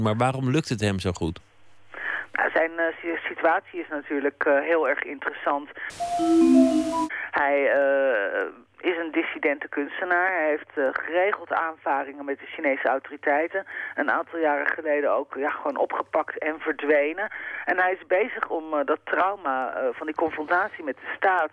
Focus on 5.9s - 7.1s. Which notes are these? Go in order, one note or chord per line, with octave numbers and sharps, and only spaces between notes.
F5
E4
C4
E5
D#4
B5